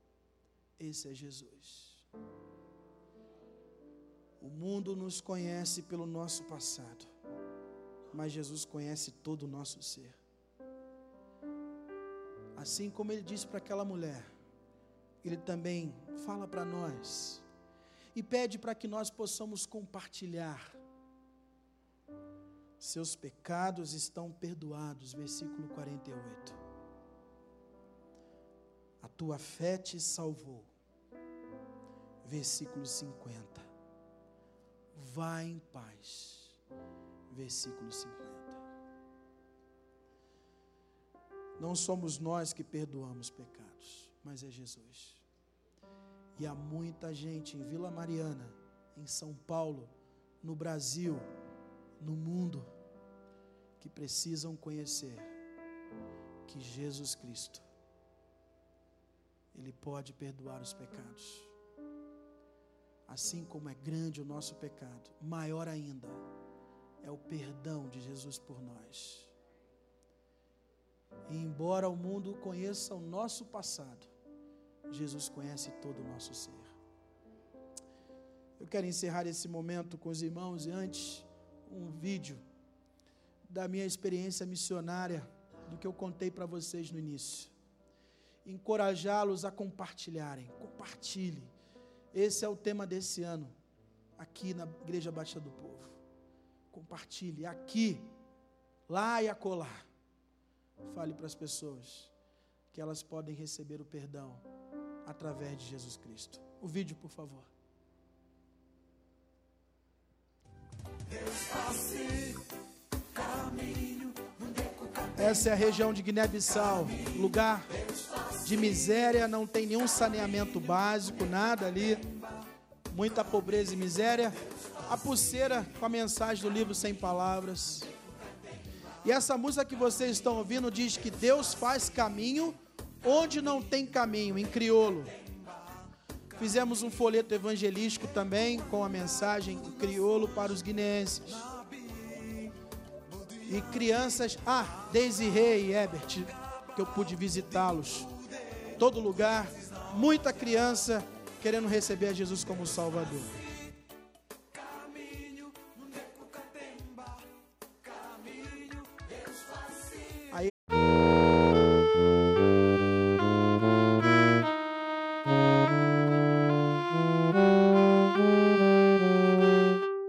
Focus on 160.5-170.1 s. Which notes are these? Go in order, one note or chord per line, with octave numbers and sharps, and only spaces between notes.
E2 A#4
A4
F2
G2 G4
G2
G#2 F4
A2 F4
A#2 E4
D#4
C#3 D#4
D3 E4
E4
F4
E3
G3 F#4
F4
G#3 G4
G3
F#3
G4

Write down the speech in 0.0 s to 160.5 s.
Esse é Jesus. O mundo nos conhece pelo nosso passado, mas Jesus conhece todo o nosso ser. Assim como ele disse para aquela mulher, ele também fala para nós e pede para que nós possamos compartilhar. Seus pecados estão perdoados, versículo 48. A tua fé te salvou, versículo 50 vá em paz. Versículo 50. Não somos nós que perdoamos pecados, mas é Jesus. E há muita gente em Vila Mariana, em São Paulo, no Brasil, no mundo, que precisam conhecer que Jesus Cristo, Ele pode perdoar os pecados assim como é grande o nosso pecado, maior ainda é o perdão de Jesus por nós. E embora o mundo conheça o nosso passado, Jesus conhece todo o nosso ser. Eu quero encerrar esse momento com os irmãos e antes um vídeo da minha experiência missionária, do que eu contei para vocês no início. Encorajá-los a compartilharem. Compartilhe esse é o tema desse ano, aqui na Igreja Baixa do Povo. Compartilhe aqui, lá e acolá. Fale para as pessoas que elas podem receber o perdão através de Jesus Cristo. O vídeo, por favor. Essa é a região de Guiné-Bissau, lugar de miséria, não tem nenhum saneamento básico, nada ali, muita pobreza e miséria. A pulseira com a mensagem do livro Sem Palavras. E essa música que vocês estão ouvindo diz que Deus faz caminho onde não tem caminho, em crioulo. Fizemos um folheto evangelístico também com a mensagem em crioulo para os guineenses. E crianças, ah, Desirê e Ebert, que eu pude visitá-los todo lugar, muita criança querendo receber a Jesus como Salvador. Aí,